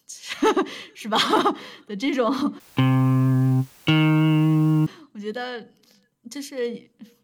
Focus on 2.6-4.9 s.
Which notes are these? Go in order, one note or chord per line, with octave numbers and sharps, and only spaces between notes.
C3
D#3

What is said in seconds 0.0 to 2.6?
是吧？的这种，